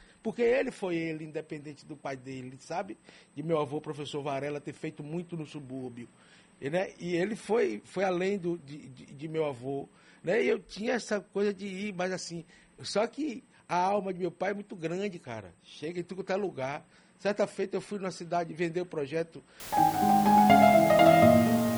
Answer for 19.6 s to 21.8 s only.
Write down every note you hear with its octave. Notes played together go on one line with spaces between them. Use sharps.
G#5
D#3 G5
F#5
G#3
G5
G#3 G#5
F#5
C#3 F5
E5
E3 E5
D#5
E3 F5
E5
A#2 D#5
A3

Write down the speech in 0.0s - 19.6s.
Porque ele foi ele, independente do pai dele, sabe? De meu avô, professor Varela, ter feito muito no subúrbio. E, né? e ele foi, foi além do, de, de, de meu avô. Né? E eu tinha essa coisa de ir, mas assim. Só que a alma de meu pai é muito grande, cara. Chega em tudo quanto é lugar. Certa feita eu fui numa cidade vender o projeto